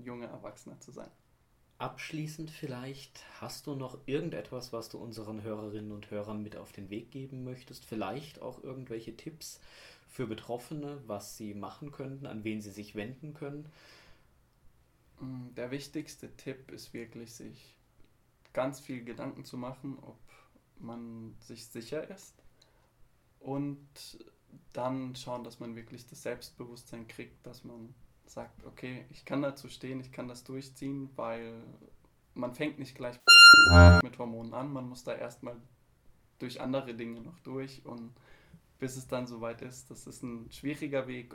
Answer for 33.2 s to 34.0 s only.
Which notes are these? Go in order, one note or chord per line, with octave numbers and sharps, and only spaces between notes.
F6
F2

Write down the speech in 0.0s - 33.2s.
junger Erwachsener zu sein. Abschließend vielleicht, hast du noch irgendetwas, was du unseren Hörerinnen und Hörern mit auf den Weg geben möchtest? Vielleicht auch irgendwelche Tipps für Betroffene, was sie machen könnten, an wen sie sich wenden können? Mm, der wichtigste Tipp ist wirklich, sich ganz viel Gedanken zu machen, ob man sich sicher ist und dann schauen, dass man wirklich das Selbstbewusstsein kriegt, dass man sagt, okay, ich kann dazu stehen, ich kann das durchziehen, weil man fängt nicht gleich